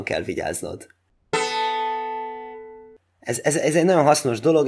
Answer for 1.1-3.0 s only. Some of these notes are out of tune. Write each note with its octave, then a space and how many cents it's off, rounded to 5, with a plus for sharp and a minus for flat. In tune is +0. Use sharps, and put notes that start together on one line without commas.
B3 +15 A4 +0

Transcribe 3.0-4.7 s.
Ez, ez, ez egy nagyon hasznos dolog,